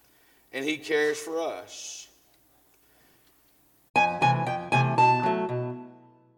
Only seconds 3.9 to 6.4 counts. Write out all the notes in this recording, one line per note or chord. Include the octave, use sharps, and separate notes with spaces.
F2 G#5
C3 E3 A3 G#5
F2 G5
C3 E3 A3 G#5
B2 A5
F#3 A3
B2